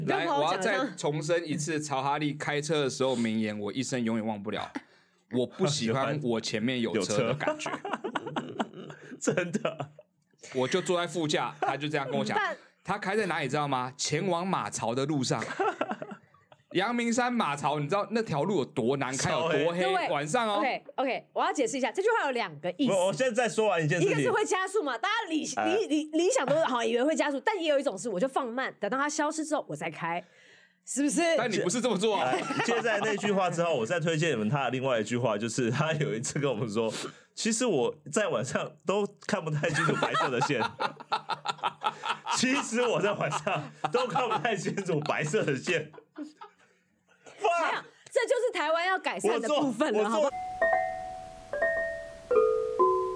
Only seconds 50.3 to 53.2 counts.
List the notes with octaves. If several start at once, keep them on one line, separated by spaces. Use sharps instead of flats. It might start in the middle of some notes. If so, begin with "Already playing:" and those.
Already playing: F#5
E5
F#5
D5
E5
E5
B4
A4
F#4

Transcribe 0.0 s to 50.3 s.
来，我要再重申一次曹哈利开车的时候名言，我一生永远忘不了。我不喜欢 我前面有车的感觉，真的。我就坐在副驾，他就这样跟我讲，他开在哪里知道吗？前往马槽的路上。阳明山马槽，你知道那条路有多难开，有多黑？晚上哦。OK OK，我要解释一下，这句话有两个意思。我现在再说完一件事，一个是会加速嘛，大家理理理理想都是好，以为会加速，但也有一种是我就放慢，等到它消失之后我再开。是不是？但你不是这么做啊！接在那句话之后，我再推荐你们他的另外一句话，就是他有一次跟我们说：“其实我在晚上都看不太清楚白色的线。”其实我在晚上都看不太清楚白色的线。哇，这就是台湾要改善的部分了，好不好？